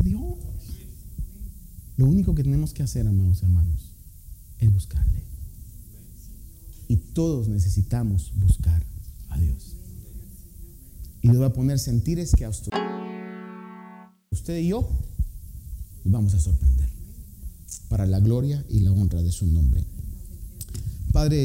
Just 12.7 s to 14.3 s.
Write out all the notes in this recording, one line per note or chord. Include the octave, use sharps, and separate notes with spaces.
F#3 A3 C4 C#4 G#4